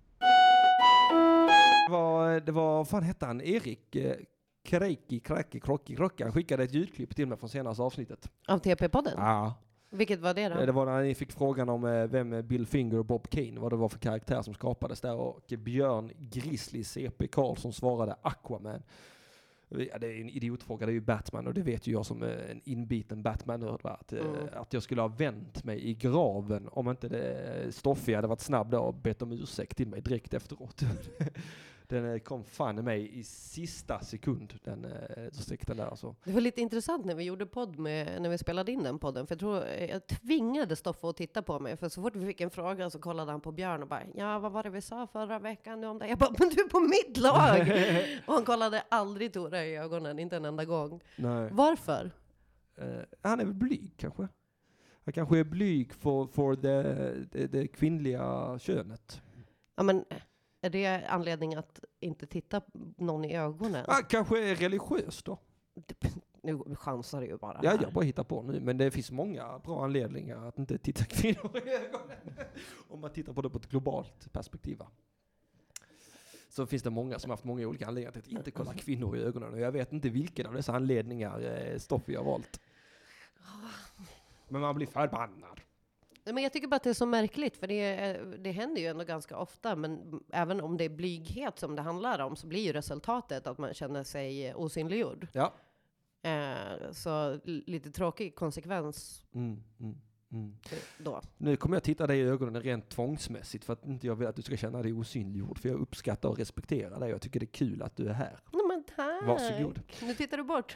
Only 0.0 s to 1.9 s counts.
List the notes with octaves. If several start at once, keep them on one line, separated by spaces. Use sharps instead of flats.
F#5
B5
E4
G#5